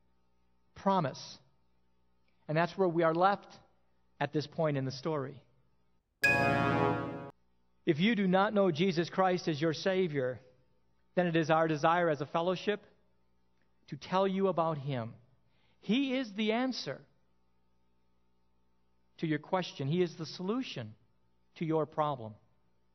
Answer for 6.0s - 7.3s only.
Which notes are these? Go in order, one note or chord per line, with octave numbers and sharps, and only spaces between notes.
A#1 E2 C#3 G#6 D#7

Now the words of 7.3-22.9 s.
If you do not know Jesus Christ as your Savior, then it is our desire as a fellowship to tell you about Him. He is the answer to your question, He is the solution to your problem.